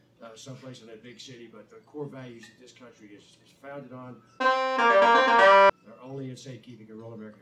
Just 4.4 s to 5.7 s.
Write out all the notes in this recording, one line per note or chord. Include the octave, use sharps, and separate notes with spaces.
C4
A#3
G3
A#3
C4
A#3
G3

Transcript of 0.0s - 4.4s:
uh, someplace in that big city. But the core values that this country is, is founded on